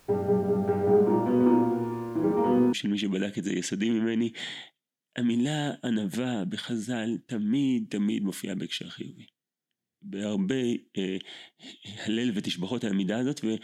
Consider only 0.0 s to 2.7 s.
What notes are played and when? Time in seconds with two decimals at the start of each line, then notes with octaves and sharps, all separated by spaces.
0.08 G2 G3
0.28 G2 G3
0.48 G2 G3
0.68 G2 G3
0.83 G3
0.87 G#2 G#3
1.06 A#2 A#3
1.26 B2 B3
1.40 B3
1.46 A#2 A#3
2.15 E3
2.23 G3
2.30 G#3
2.37 A#3
2.44 B2 B3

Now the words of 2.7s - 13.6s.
של מי שבדק את זה יסודי ממני, המילה ענווה בחז"ל תמיד תמיד מופיעה בהקשר חיובי. בהרבה אה, הלל ותשבחות על המידה הזאת,